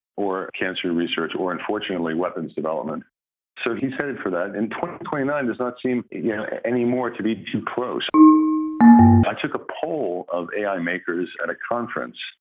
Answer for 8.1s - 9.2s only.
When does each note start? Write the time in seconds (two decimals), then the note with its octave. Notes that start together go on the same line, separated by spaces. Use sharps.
8.14 D#4
8.81 A#3
8.99 G2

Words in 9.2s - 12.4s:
I took a poll of AI makers at a conference.